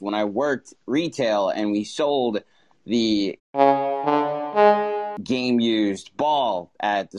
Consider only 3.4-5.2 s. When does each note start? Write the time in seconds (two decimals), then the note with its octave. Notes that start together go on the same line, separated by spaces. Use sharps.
3.56 C#3
4.05 D3
4.55 G#3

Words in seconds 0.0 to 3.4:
when I worked retail and we sold the